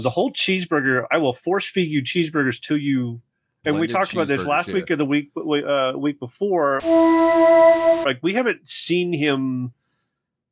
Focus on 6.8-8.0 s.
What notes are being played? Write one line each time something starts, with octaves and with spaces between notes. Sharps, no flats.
E4 E5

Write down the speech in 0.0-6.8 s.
The whole cheeseburger, I will force feed you cheeseburgers to you. And we talked about this last yeah. week or the week uh, week before.